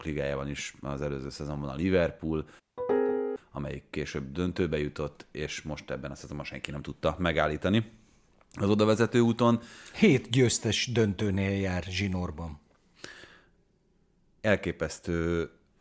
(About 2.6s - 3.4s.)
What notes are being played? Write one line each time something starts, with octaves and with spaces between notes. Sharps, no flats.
B4
C4 G#4 A#4
C4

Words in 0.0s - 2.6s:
ligájában is az előző szezonban a Liverpool,